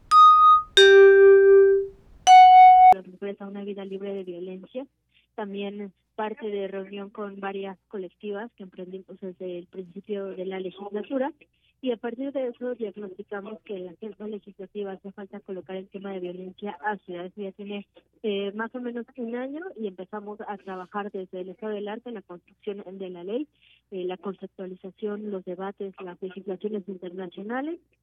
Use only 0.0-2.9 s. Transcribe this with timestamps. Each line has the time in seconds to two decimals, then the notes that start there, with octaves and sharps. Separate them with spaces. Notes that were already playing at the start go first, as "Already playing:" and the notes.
0.11 D#6
0.77 G4
2.27 F#5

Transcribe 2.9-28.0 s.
las mujeres a una vida libre de violencia. También parte de reunión con varias colectivas que emprendimos desde el principio de la legislatura y a partir de eso diagnosticamos que en la agenda legislativa hace falta colocar el tema de violencia ácida. Eso ya tiene eh, más o menos un año y empezamos a trabajar desde el estado del arte, la construcción de la ley, eh, la conceptualización, los debates, las legislaciones internacionales